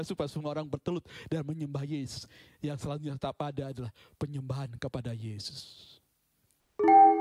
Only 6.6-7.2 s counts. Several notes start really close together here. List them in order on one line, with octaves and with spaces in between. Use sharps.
G#4 E4 G5